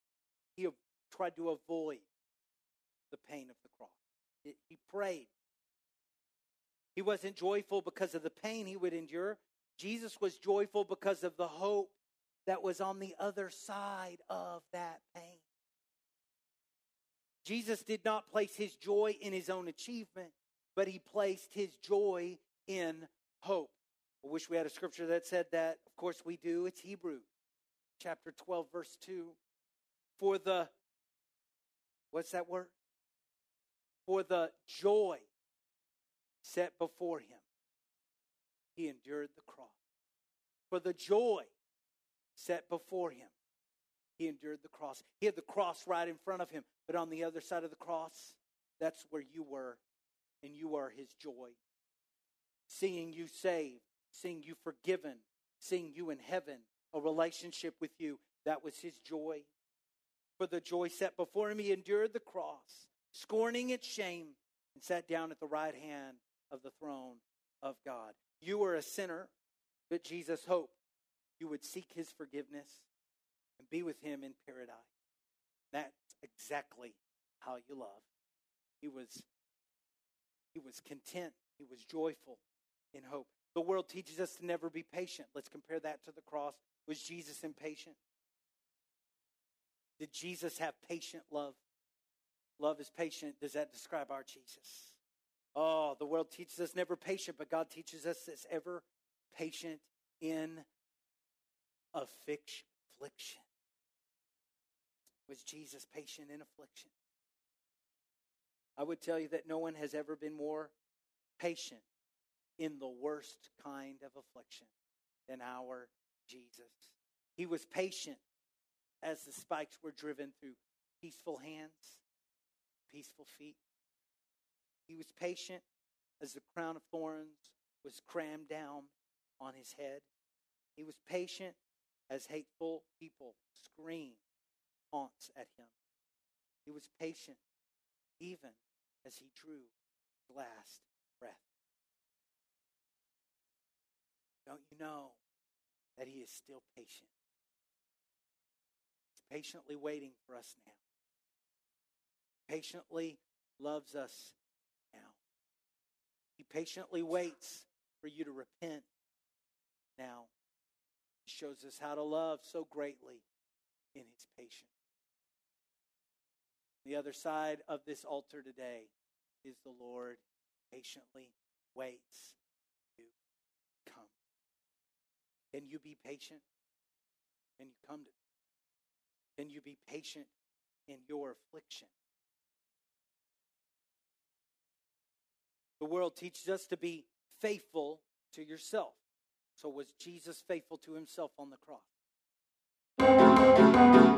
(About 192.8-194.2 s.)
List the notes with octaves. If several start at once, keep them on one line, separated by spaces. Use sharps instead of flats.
C#2 C4
C#3 F#3 A3
C#2
C#3 F#3 A3
C#2 B3
C#3 F#3 A3